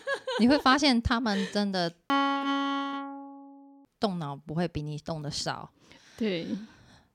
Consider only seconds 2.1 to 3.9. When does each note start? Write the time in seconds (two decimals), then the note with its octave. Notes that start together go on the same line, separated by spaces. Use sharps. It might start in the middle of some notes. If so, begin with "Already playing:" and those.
Already playing: C#4
2.45 C#4